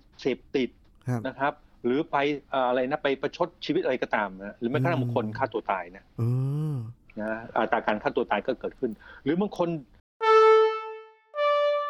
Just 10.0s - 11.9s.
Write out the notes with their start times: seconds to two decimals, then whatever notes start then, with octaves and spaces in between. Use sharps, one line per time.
10.22 A4
11.36 D5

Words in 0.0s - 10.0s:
เสพติดครับนะครับหรือไปเอ่ออะไรนะไปประชดชีวิตอะไรก็ตามนะหรือแม้กระทั่งอืมบางคนฆ่าตัวตายนะอ๋อนะอัตราการฆ่าตัวตายก็เกิดขึ้นหรือบางคน